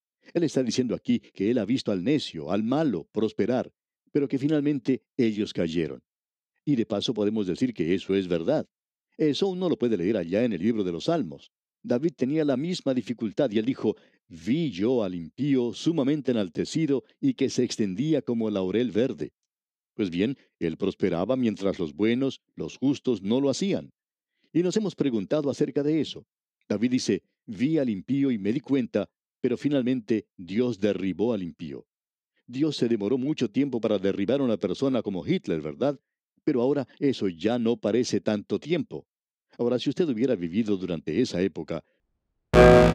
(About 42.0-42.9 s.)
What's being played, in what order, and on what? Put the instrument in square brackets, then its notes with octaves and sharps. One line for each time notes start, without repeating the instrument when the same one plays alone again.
[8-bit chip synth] A1 [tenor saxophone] B2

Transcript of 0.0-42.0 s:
Él está diciendo aquí que él ha visto al necio, al malo, prosperar, pero que finalmente ellos cayeron. Y de paso podemos decir que eso es verdad. Eso uno lo puede leer allá en el libro de los Salmos. David tenía la misma dificultad y él dijo, vi yo al impío sumamente enaltecido y que se extendía como laurel verde. Pues bien, él prosperaba mientras los buenos, los justos, no lo hacían. Y nos hemos preguntado acerca de eso. David dice, vi al impío y me di cuenta, pero finalmente Dios derribó al impío. Dios se demoró mucho tiempo para derribar a una persona como Hitler, ¿verdad? Pero ahora eso ya no parece tanto tiempo. Ahora, si usted hubiera vivido durante esa época,